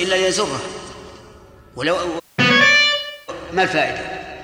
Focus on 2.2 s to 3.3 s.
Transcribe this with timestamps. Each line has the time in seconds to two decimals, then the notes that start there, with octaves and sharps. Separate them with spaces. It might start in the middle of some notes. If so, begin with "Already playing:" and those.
2.40 B3
2.50 C#5
2.61 D5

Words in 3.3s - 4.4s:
ما الفائدة؟